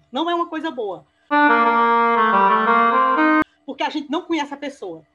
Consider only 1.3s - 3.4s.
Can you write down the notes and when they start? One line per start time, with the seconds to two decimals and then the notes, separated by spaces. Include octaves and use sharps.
1.32 D4
1.49 A#3
1.65 A#3
2.16 A3
2.33 G3
2.50 A3
2.66 A#3
2.92 C4
3.17 D#4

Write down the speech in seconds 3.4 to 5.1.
porque a gente não conhece a pessoa.